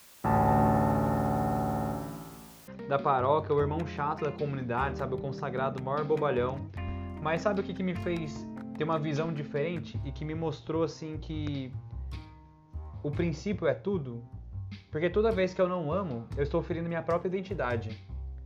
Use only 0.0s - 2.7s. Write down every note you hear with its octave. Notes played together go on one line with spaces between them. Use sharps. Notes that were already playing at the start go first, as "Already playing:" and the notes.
A1 D2 A5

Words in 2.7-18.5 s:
da paróquia, o irmão chato da comunidade, sabe? O consagrado, o maior bobalhão. Mas sabe o que, que me fez ter uma visão diferente e que me mostrou assim que o princípio é tudo? Porque toda vez que eu não amo, eu estou ferindo minha própria identidade.